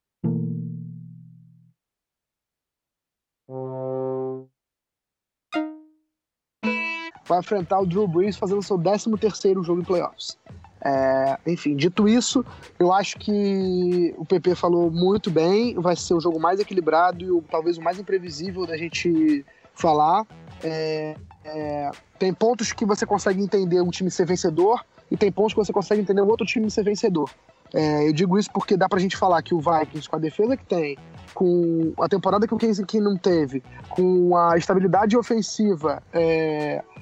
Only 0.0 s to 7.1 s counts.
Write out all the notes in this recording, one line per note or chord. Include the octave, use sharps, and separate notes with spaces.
B2 E3 A3 A#3
C3
D#4 F5 D#6
A3 E4 B4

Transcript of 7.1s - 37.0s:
vai enfrentar o Drew Brees fazendo seu 13 terceiro jogo em playoffs. É, enfim, dito isso, eu acho que o PP falou muito bem, vai ser o jogo mais equilibrado e o, talvez o mais imprevisível da gente falar. É, é, tem pontos que você consegue entender um time ser vencedor e tem pontos que você consegue entender um outro time ser vencedor. É, eu digo isso porque dá pra gente falar que o Vikings, com a defesa que tem, com a temporada que o Casey não teve, com a estabilidade ofensiva é,